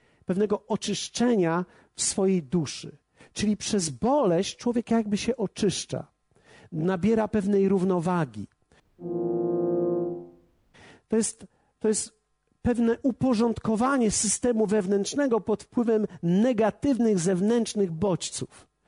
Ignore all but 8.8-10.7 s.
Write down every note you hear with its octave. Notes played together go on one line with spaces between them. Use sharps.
A#2 E3 F3 C4